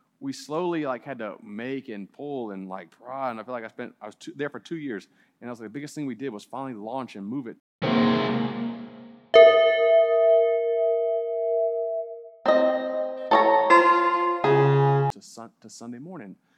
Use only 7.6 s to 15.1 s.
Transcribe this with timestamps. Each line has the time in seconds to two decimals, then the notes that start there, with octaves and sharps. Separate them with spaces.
7.83 C3 D#3 F#3 G#3 A#3 C4
9.34 A#4 E5
12.46 C4 D#5
13.31 A4 C#5 A#5
13.70 F4 C5
14.44 C#3 G#4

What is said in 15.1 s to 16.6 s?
to sun, to Sunday morning,